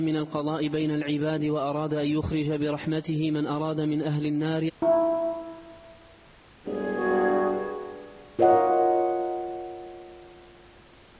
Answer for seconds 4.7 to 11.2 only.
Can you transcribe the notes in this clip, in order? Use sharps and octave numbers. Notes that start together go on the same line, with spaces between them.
E4
E1 G2 G#4
G2 F#4
F4 A#4 C#5 D#5 F#5